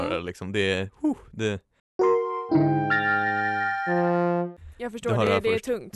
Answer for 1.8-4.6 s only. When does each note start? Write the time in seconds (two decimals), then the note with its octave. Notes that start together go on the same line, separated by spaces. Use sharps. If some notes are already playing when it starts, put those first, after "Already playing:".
1.99 F#4 A#4 C6
2.52 G#2 D3 D#4 E4 G5
2.90 F6 A6 A#6
3.88 F3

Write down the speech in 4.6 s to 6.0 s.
Jag förstår, Du det, det det, är tungt.